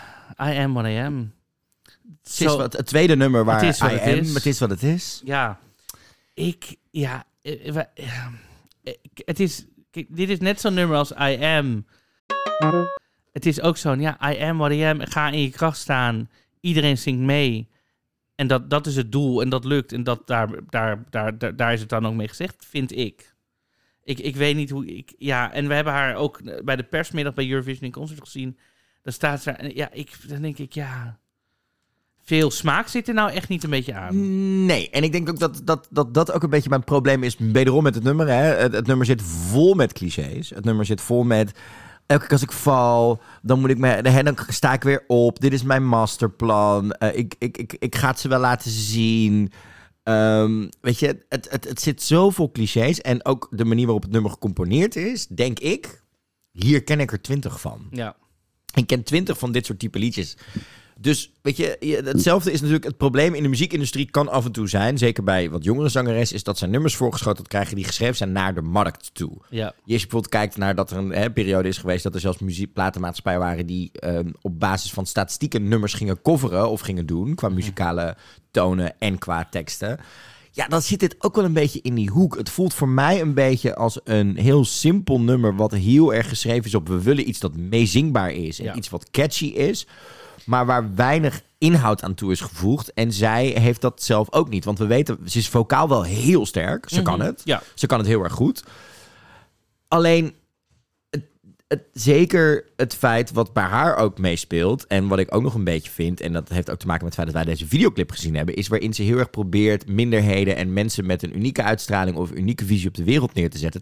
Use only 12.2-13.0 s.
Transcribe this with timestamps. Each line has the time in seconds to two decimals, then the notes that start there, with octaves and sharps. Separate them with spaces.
12.30 C#5
12.46 D#5
12.61 D#3 C#5
12.72 F3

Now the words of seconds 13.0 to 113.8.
Het is ook zo'n, ja, I am what I am. Ga in je kracht staan. Iedereen zingt mee. En dat, dat is het doel en dat lukt. En dat, daar, daar, daar, daar, daar is het dan ook mee gezegd, vind ik. Ik, ik weet niet hoe ik. Ja, en we hebben haar ook eh, bij de persmiddag bij Eurovision in Concert gezien. Dan staat ze. Ja, ik, dan denk ik, ja. Veel smaak zit er nou echt niet een beetje aan. Nee, en ik denk ook dat dat, dat dat ook een beetje mijn probleem is, wederom met het nummer. Hè. Het, het nummer zit vol met clichés. Het nummer zit vol met, elke keer als ik val, dan moet ik me, dan sta ik weer op. Dit is mijn masterplan. Eh, ik, ik, ik, ik ga het ze wel laten zien. Ehm, weet je, het, het, het zit zoveel clichés. En ook de manier waarop het nummer gecomponeerd is, denk ik, hier ken ik er twintig van. Ja. Ik ken twintig van dit soort type liedjes. Dus weet je, hetzelfde is natuurlijk het probleem in de muziekindustrie kan af en toe zijn, zeker bij wat jongere zangeres, is dat zij nummers voorgeschoteld krijgen die geschreven zijn naar de markt toe. Ja. Als je bijvoorbeeld kijkt naar dat er een hè, periode is geweest dat er zelfs muziekplatenmaatschappijen waren die ehm, op basis van statistieken nummers gingen coveren of gingen doen qua muzikale tonen en qua teksten. Ja, dan zit dit ook wel een beetje in die hoek. Het voelt voor mij een beetje als een heel simpel nummer... wat heel erg geschreven is op... we willen iets dat meezingbaar is en Ja. iets wat catchy is... maar waar weinig inhoud aan toe is gevoegd. En zij heeft dat zelf ook niet. Want we weten, ze is vocaal wel heel sterk. Ze kan het. Ja. Ze kan het heel erg goed. Alleen, het, zeker het feit wat bij haar ook meespeelt... en wat ik ook nog een beetje vind... en dat heeft ook te maken met het feit dat wij deze videoclip gezien hebben... is waarin ze heel erg probeert minderheden en mensen met een unieke uitstraling... of unieke visie op de wereld neer te zetten.